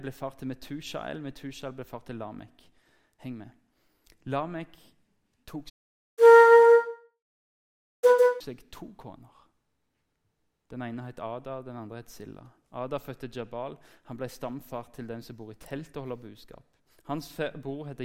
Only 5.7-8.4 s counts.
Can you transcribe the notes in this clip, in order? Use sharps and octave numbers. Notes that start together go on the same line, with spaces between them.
A#4
B4
B4